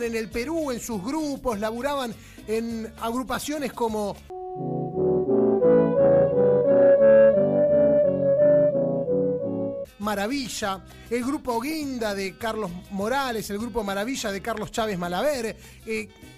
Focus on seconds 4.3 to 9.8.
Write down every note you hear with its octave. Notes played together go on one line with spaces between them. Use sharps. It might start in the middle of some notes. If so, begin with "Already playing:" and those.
Already playing: F#4
C#3 E3 B3
E2 D3 F#3 B3 F#4
B2 A3 C#4 G4
F#2 E3 A3 C#4 B4
E2 C#3 E3 G3 B3 C#5
F#2 C#3 G3 B4
B2 G3 C#4 C#5
D2 D3 A3 C#5
G2 D3 G3 B3 D5
E2 D3 A3 C#4 D5
F#2 C#3 F#3 C#5
F#2 C#3 E3 G3 C#4 D5
C#3 E3 G3 B3 C#5
F#2 D3 F#3 C#4 B4
A2 F#3 C#4 C#5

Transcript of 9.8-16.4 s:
Maravilla, el grupo Guinda de Carlos Morales, el grupo Maravilla de Carlos Chávez Malaver, eh,